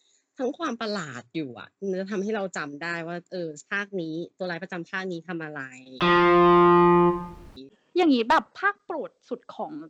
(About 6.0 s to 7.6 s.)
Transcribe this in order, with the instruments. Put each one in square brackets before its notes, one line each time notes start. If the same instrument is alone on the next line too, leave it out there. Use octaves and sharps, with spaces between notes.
[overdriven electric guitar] F3